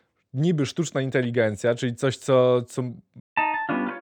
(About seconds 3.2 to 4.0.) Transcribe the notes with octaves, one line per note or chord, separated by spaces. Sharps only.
D#4 A5
A5
G3 B3 C#4 D4 F4
F4 B4 C#5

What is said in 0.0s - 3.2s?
niby sztuczna inteligencja, czyli coś, co, co